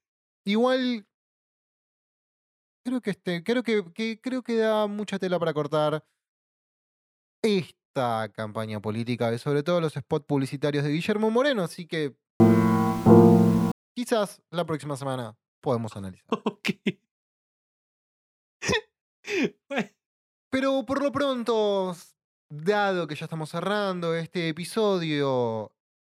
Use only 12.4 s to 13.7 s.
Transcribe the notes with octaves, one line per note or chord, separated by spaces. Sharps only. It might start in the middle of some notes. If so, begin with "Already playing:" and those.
Already playing: A2 F3 A#3
A2 F3 A#3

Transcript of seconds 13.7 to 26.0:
quizás la próxima semana podemos analizar. Ok. Bueno, Pero por lo pronto, dado que ya estamos cerrando este episodio,